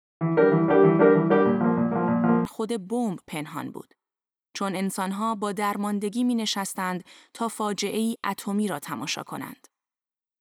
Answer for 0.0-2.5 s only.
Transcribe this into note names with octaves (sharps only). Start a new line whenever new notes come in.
E3
G3 D4 G4 A#4
E3
G3 D4 G4 A#4
E3
G3 D4 G4 A#4
E3
G3 D4 G4 A#4
A#2
F3 A#3
A#2
F3 A#3
A#2
F3 A#3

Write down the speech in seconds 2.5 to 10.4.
خود بمب پنهان بود. چون انسانها با درماندگی می نشستند تا فاجعه اتمی را تماشا کنند.